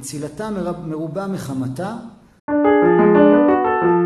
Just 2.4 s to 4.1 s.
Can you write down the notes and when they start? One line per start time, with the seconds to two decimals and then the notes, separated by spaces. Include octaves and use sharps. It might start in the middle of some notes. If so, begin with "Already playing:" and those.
2.48 D4
2.64 G#4
2.82 F3
2.99 G#3
3.15 D4
3.32 B3
3.48 F#4
3.64 A4
3.82 F3